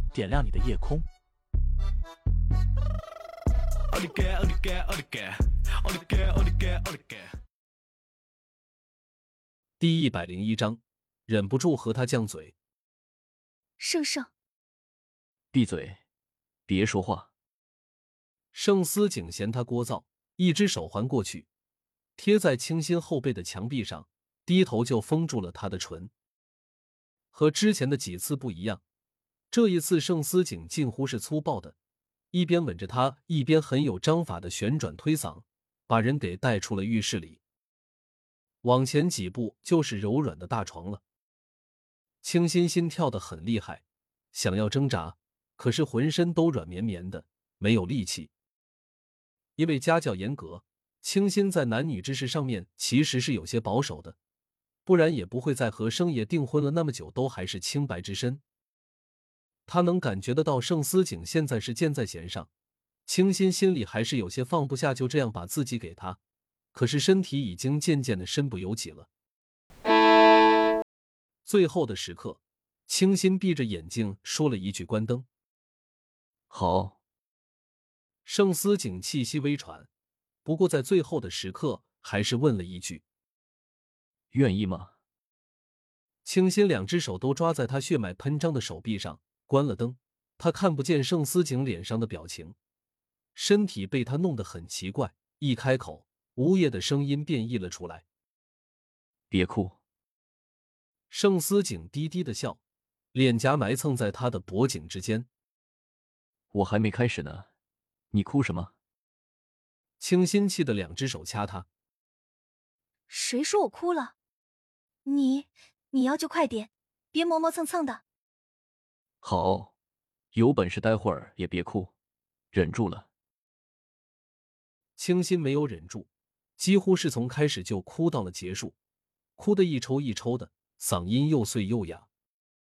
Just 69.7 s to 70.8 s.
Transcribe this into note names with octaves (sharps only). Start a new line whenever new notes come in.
A3 E4